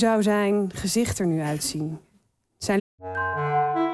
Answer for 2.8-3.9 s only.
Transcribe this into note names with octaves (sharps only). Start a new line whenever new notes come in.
F#2
C6 G6
D3
F#5 C6
E4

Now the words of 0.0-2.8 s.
zou zijn gezicht er nu uitzien? Zijn